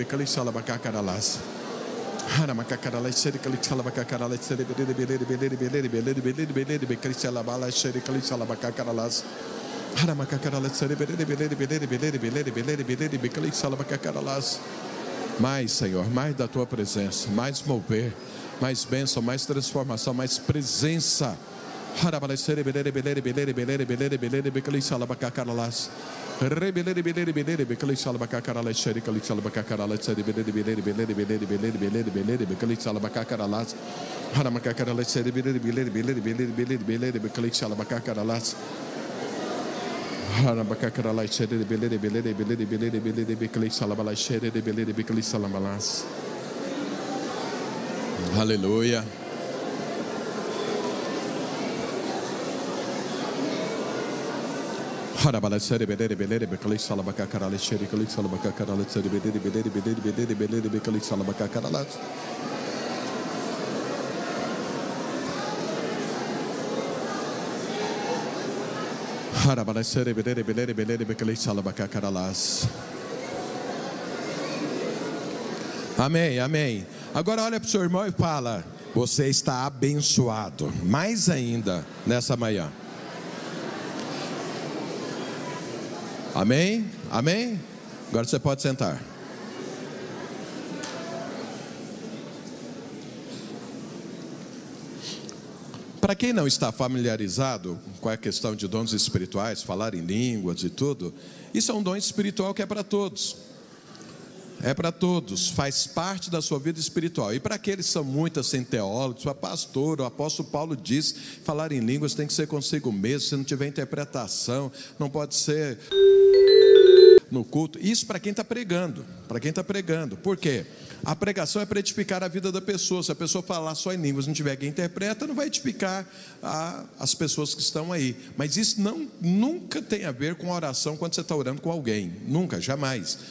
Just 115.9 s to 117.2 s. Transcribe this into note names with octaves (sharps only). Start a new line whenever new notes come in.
G4
B4
A4
G4
F#4
G4
A4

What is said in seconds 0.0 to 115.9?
bekalik salabakakaralas. Haramacacarala mais Senhor, mais da tua presença, mais mover, mais bênção, mais transformação, mais presença. Hallelujah. Harabala seri Amém, amém. Agora olha para o seu irmão e fala: Você está abençoado. Mais ainda nessa manhã. Amém? Amém? Agora você pode sentar. Para quem não está familiarizado com a questão de dons espirituais, falar em línguas e tudo, isso é um dom espiritual que é para todos. É para todos, faz parte da sua vida espiritual. E para aqueles que são muito assim, teólogos, o pastor, o apóstolo Paulo diz: falar em línguas tem que ser consigo mesmo, se não tiver interpretação, não pode ser